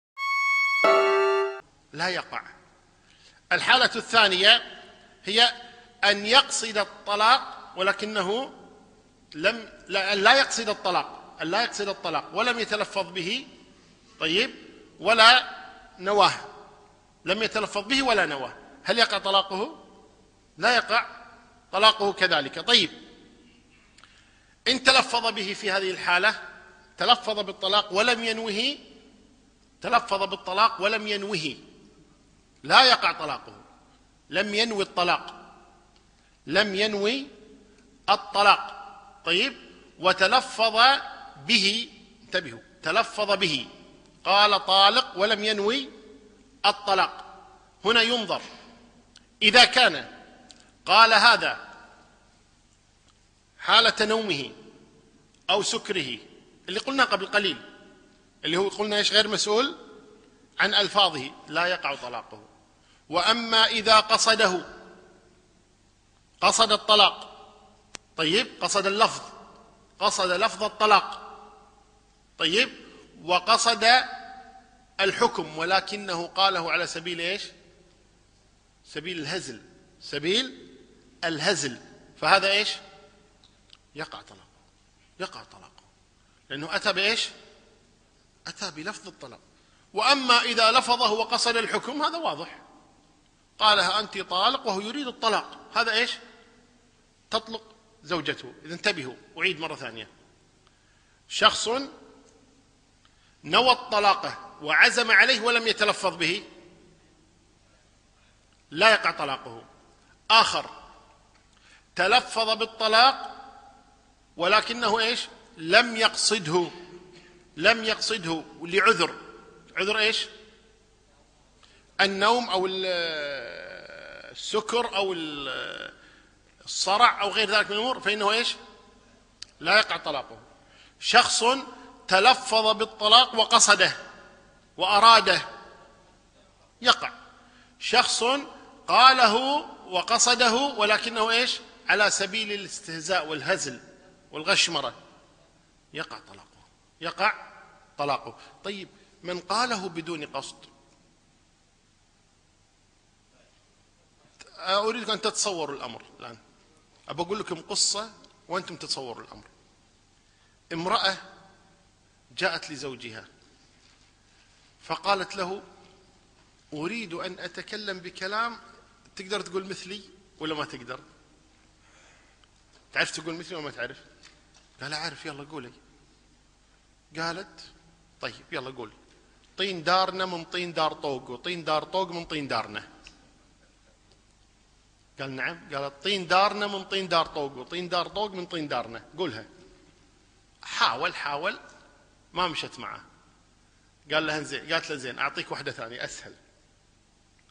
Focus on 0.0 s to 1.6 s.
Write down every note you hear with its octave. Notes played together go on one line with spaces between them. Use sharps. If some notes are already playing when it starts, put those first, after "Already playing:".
C#6
G4 E5 A5 F6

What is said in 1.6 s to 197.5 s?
لا يقع. الحالة الثانية هي أن يقصد الطلاق ولكنه لم لا, لا يقصد الطلاق أن لا يقصد الطلاق ولم يتلفظ به طيب ولا نواه. لم يتلفظ به ولا نواه. هل يقع طلاقه؟ لا يقع طلاقه كذلك. طيب إن تلفظ به في هذه الحالة تلفظ بالطلاق ولم ينوه تلفظ بالطلاق ولم ينوه. لا يقع طلاقه. لم ينوي الطلاق. لم ينوي الطلاق. طيب؟ وتلفظ به. انتبهوا. تلفظ به. قال طالق ولم ينوي الطلاق. هنا ينظر. إذا كان قال هذا حالة نومه أو سكره اللي قلنا قبل قليل اللي هو قلنا إيش غير مسؤول؟ عن ألفاظه لا يقع طلاقه. وأما إذا قصده قصد الطلاق طيب قصد اللفظ قصد لفظ الطلاق طيب وقصد الحكم ولكنه قاله على سبيل إيش؟ سبيل الهزل سبيل الهزل. فهذا إيش؟ يقع طلاقه. يقع طلاقه. لأنه أتى بإيش؟ أتى بلفظ الطلاق. وأما إذا لفظه وقصد الحكم هذا واضح. قالها أنت طالق وهو يريد الطلاق. هذا إيش؟ تطلق زوجته. إذا انتبهوا أعيد مرة ثانية. شخص نوى الطلاقه وعزم عليه ولم يتلفظ به لا يقع طلاقه. آخر تلفظ بالطلاق ولكنه إيش؟ لم يقصده. لم يقصده لعذر. عذر إيش؟ النوم أو السكر أو الصرع أو غير ذلك من الأمور فإنه إيش؟ لا يقع طلاقه. شخص تلفظ بالطلاق وقصده وأراده يقع. شخص قاله وقصده ولكنه إيش؟ على سبيل الاستهزاء والهزل. والغشمرة. يقع طلاقه. يقع طلاقه. طيب من قاله بدون قصد. اريدكم أن تتصوروا الأمر الآن. أبى أقول لكم قصة وأنتم تتصوروا الأمر. امرأة جاءت لزوجها. فقالت له أريد أن أتكلم بكلام تقدر تقول مثلي ولا ما تقدر؟ تعرف تقول مثلي ولا ما تعرف؟ قال اعرف يلا قولي. قالت طيب يلا قول طين دارنا من طين دار طوق وطين دار طوق من طين دارنا. قال نعم. قالت طين دارنا من طين دار طوق وطين دار طوق من طين دارنا. قولها. حاول حاول. ما مشت معه. قال لها زين قالت له زين أعطيك واحدة ثانية أسهل.